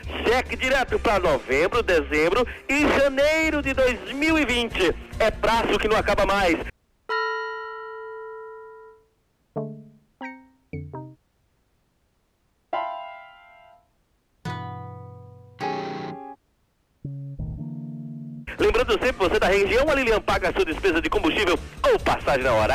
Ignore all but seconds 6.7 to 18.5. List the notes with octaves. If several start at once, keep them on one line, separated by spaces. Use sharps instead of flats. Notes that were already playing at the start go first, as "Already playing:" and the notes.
A4 B5 F6 A#6
D3 G#3 A3
C4 A#5 G6 A#6 C#7
F2 D3 C#7
C3 D#4
E5 F5 G5 A5 B5 C6
G2 B2 E3 B3 B4
D#3 F#3 A3 C#4 G4 G#4 G#5
C#3
D#1 B1 A2 D#3
D3 E3 G3 A#3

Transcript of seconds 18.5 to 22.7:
Lembrando sempre, você da região, a Lilian paga a sua despesa de combustível ou passagem na hora.